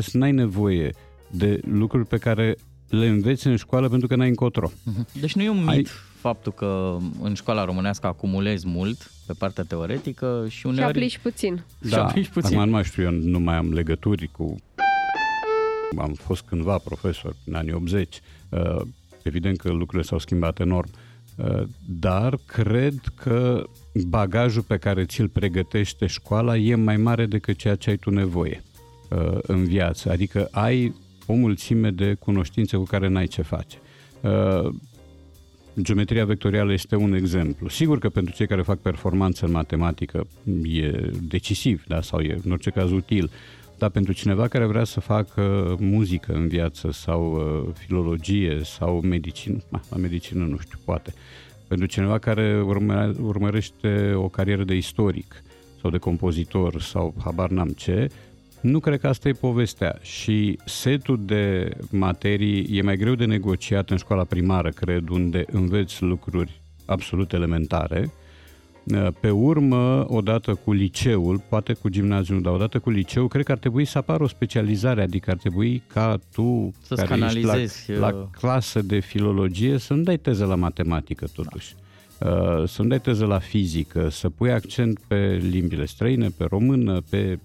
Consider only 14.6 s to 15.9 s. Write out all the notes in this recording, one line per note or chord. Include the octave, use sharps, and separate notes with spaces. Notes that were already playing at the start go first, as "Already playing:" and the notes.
G5
A5
A4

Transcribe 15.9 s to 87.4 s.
Am fost cândva profesor în anii 80. Uh, evident că lucrurile s-au schimbat enorm. Uh, dar cred că bagajul pe care ți-l pregătește școala e mai mare decât ceea ce ai tu nevoie uh, în viață. Adică ai o mulțime de cunoștințe cu care n-ai ce face. Uh, Geometria vectorială este un exemplu. Sigur că pentru cei care fac performanță în matematică e decisiv, da? sau e în orice caz util, dar pentru cineva care vrea să facă muzică în viață sau uh, filologie sau medicină, ma, la medicină nu știu, poate. Pentru cineva care urmă, urmărește o carieră de istoric sau de compozitor sau habar n-am ce, nu cred că asta e povestea și setul de materii e mai greu de negociat în școala primară, cred, unde înveți lucruri absolut elementare. Pe urmă, odată cu liceul, poate cu gimnaziul, dar odată cu liceul, cred că ar trebui să apară o specializare, adică ar trebui ca tu, Să-ți care ești la, canalizezi, uh, la clasă de filologie, să nu dai teză la matematică totuși. Uh, să nu dai teză la fizică, să pui accent pe limbile străine, pe română, pe